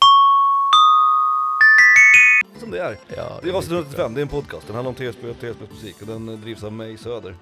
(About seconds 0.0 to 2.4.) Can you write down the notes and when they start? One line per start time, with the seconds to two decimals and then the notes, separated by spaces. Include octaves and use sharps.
0.02 C#6
0.73 D#6
1.61 A6
1.78 B6
1.96 C#7
2.14 D#7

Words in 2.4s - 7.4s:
som det är. Ja, Det är avsnitt riktigt 135, det är en podcast, den handlar om tv-spel och tv-spelsmusik och den eh, drivs av mig Söder.